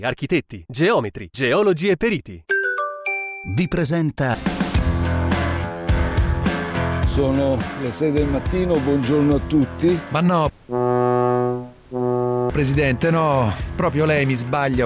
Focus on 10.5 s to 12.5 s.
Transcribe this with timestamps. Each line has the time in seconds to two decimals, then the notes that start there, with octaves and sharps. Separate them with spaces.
10.71 B2
11.93 B2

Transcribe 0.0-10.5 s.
architetti, geometri, geologi e periti. Vi presenta sono le 6 del mattino, buongiorno a tutti. Ma no,